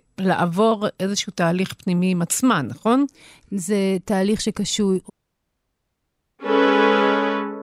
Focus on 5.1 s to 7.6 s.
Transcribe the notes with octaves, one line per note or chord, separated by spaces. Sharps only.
G#3 C#4 A4 B4